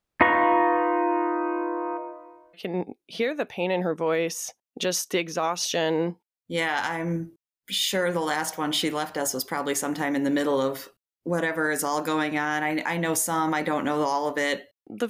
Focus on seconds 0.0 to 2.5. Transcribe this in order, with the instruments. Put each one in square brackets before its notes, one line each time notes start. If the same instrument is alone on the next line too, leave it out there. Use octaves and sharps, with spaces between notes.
[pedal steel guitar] D#4 F4 B4 A#5 C#6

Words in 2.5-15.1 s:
can hear the pain in her voice just the exhaustion. Yeah, I'm sure the last one she left us was probably sometime in the middle of whatever is all going on. I, I know some, I don't know all of it. The